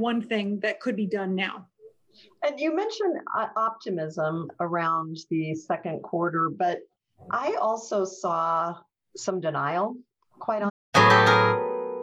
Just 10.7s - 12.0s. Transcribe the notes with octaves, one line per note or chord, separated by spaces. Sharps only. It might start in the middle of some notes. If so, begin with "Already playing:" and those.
A2 F#3 B3 F#4 G#4
G4 A4
G#4 A#4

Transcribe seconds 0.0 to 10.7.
one thing that could be done now. And you mentioned uh, optimism around the second quarter, but I also saw some denial. Quite mm-hmm.